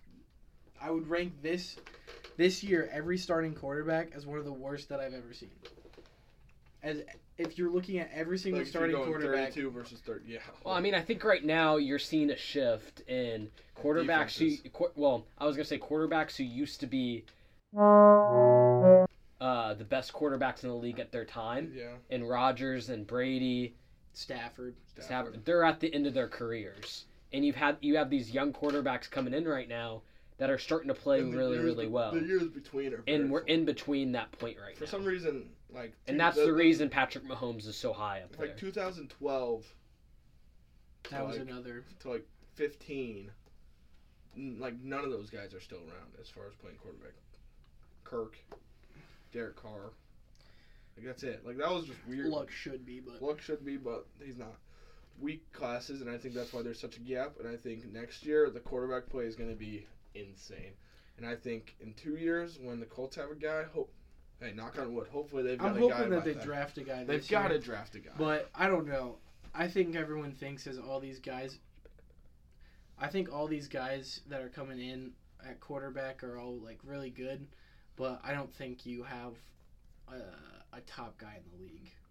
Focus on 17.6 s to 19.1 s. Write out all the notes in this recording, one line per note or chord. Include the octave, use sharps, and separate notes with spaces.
G#3
B2
F#3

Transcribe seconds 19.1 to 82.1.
uh, the best quarterbacks in the league at their time, yeah. and Rodgers and Brady, Stafford. Stafford, they're at the end of their careers, and you've had you have these young quarterbacks coming in right now that are starting to play really, years really be- well, The years between are and we're in between that point right For now. some reason, like and two- that's the reason Patrick Mahomes is so high up there. Like 2012 That was Like- another. to like 15, like none of those guys are still around as far as playing quarterback. Kirk, Derek Carr, like that's it. Like that was just weird. Luck should be, but Luck should be, but he's not. Weak classes, and I think that's why there's such a gap. And I think next year the quarterback play is going to be insane. And I think in two years, when the Colts have a guy, hope, hey, knock on wood. Hopefully they've got I'm a guy hoping that they draft a guy. They've got to draft a guy. But I don't know. I think everyone thinks as all these guys. I think all these guys that are coming in at quarterback are all like really good, but I don't think you have a, a top guy in the league